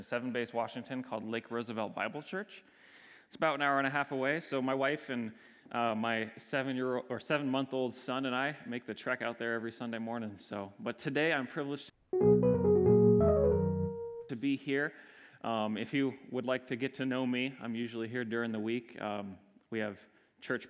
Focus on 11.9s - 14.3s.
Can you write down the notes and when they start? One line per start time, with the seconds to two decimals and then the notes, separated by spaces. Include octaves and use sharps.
12.13 F#4
12.21 C#2 B2 F#3 B3 G#4
12.43 B4
12.53 F#2 C#3 F#3 B3 A#4
12.64 G#4
12.75 F#4
12.86 A#2 F#3 A#3 G#4
13.18 E2 D#3 G#3 E5
13.28 D#5
13.36 C#5
13.44 B4
13.51 F#2 D#3 F#3 A#4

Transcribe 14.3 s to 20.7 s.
to be here. Um, if you would like to get to know me, I'm usually here during the week. Um, we have church